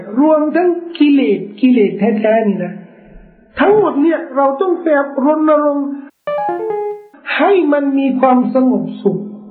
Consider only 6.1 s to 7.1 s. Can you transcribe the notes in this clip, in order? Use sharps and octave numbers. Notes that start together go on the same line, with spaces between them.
D5
G#5
F4
A4
G#4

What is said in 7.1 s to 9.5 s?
ให้มันมีความสงบสุข